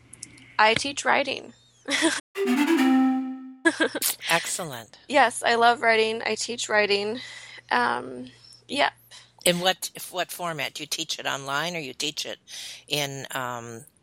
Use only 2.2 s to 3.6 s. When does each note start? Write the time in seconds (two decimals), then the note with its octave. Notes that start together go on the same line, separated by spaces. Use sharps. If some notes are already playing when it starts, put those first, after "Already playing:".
2.36 G4
2.46 B3
2.57 D4
2.67 E4
2.78 C4